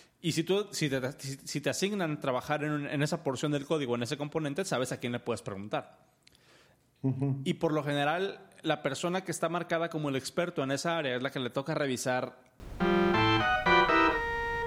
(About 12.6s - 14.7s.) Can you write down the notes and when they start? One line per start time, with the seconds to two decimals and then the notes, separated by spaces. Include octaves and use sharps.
12.80 F3 G3
13.14 A2 E4 G5 A5 C6
13.40 D#5 F#5
13.66 F3 F#4 B4 D5 G5 B5
13.89 D#4 E4 G4 A#4 B4 E5
14.12 A#4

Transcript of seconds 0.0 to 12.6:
Y si, tú, si, te, si te asignan trabajar en, en, esa porción del código, en ese componente, sabes a quién le puedes preguntar. Y por lo general, la persona que está marcada como el experto en esa área es la que le toca revisar